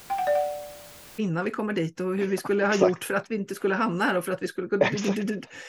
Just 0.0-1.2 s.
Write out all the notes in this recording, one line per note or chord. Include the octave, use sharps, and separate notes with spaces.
G5
F#5
D5
F#5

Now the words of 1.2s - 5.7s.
innan vi kommer dit och hur vi skulle ha Exakt. gjort för att vi inte skulle hamna här och för att vi skulle. Exakt.